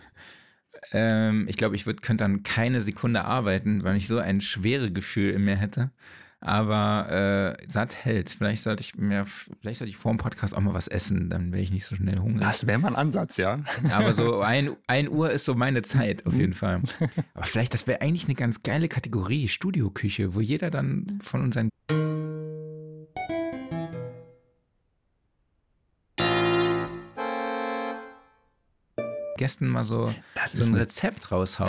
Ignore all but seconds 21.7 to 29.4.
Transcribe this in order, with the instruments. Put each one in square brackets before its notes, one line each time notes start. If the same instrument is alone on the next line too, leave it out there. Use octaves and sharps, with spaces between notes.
[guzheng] D#3
[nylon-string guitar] F#5
E4
C4
E3
B2
[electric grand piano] A1 [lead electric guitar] F4
[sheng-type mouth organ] A#3 C#4 A4 C5 G5 G#5
[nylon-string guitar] D5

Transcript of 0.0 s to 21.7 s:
Ähm, ich glaube, ich könnte dann keine Sekunde arbeiten, weil ich so ein schwere Gefühl in mir hätte. Aber äh, satt hält. Vielleicht sollte ich mir, vielleicht sollte ich vor dem Podcast auch mal was essen, dann wäre ich nicht so schnell hungrig. Das wäre mal ein Ansatz, ja. Aber so ein, ein Uhr ist so meine Zeit auf jeden Fall. Aber vielleicht, das wäre eigentlich eine ganz geile Kategorie, Studioküche, wo jeder dann von unseren